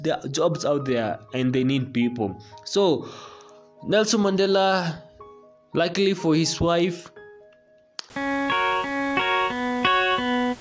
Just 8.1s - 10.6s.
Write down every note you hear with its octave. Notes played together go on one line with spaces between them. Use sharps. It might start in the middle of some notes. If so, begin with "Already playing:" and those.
C#4
F#4 A#4 C#5
C#4
F#4 A#4 C#5
B3
F#4 C#5
B3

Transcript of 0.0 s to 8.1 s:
There are jobs out there and they need people. So, Nelson Mandela, luckily for his wife,